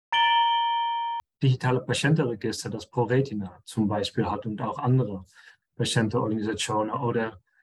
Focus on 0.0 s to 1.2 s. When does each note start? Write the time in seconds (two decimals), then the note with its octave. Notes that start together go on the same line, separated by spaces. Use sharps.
0.12 A#5 A6 D7 F#7 G7